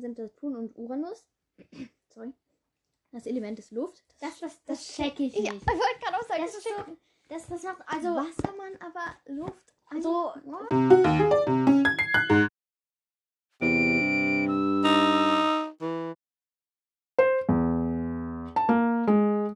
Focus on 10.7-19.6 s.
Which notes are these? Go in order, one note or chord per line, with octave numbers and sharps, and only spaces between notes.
C3
F#4
D#2
G#4
D5
C3
C#4
G#6
C7
F#6
G#2
E2 C3 D7
G2
E6
D#4
E3
C5
E2
A5
A#3
G#3